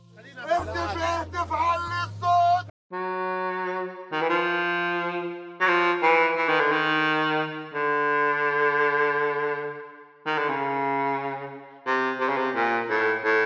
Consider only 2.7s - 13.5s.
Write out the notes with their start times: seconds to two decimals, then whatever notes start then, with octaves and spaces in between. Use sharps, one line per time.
2.92 F#3
4.12 D#3
4.22 E3
4.30 F3
5.61 F#3
5.68 F3
6.03 E3
6.37 E3
6.48 D#3
6.60 D3
6.72 D#3
7.74 D3
10.26 D#3
10.38 D3
10.49 C#3
11.87 C3
12.20 C3
12.29 C#3
12.37 C3
12.55 A#2
12.90 A2
13.24 A2